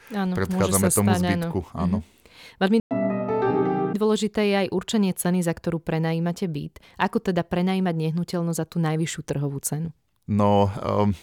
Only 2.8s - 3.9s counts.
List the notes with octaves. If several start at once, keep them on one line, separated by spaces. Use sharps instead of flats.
B2 G3 E5
D#5
A4
G4
C3 D#3 F#3 G#4
G4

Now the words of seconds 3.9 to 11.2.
dôležité je aj určenie ceny, za ktorú prenajímate byt. Ako teda prenajímať nehnuteľnosť za tú najvyššiu trhovú cenu? No, um,